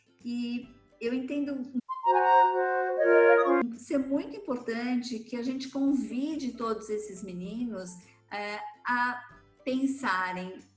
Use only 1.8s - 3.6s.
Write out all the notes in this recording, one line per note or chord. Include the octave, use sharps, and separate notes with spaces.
C6
F#4 C5 A#5
G#5
A#5
F#4 C5
F4 A#4 C#5 D#5
D#5
F5
D#6
C#4 F4 C5 C#6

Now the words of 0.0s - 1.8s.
E eu entendo